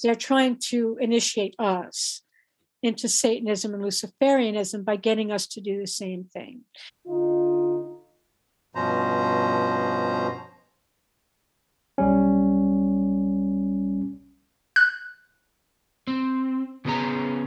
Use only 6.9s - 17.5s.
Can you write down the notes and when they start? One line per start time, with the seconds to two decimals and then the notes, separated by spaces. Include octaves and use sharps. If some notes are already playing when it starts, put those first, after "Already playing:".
7.06 D3 D#4 F4
8.75 G2 B2 F3 C#4 C5 A#5
11.98 B1 G3 C#4
14.76 F#6
16.07 C4
16.85 C#3 B3 C#4 G#4 A#5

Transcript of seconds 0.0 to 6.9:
they're trying to initiate us into Satanism and Luciferianism by getting us to do the same thing.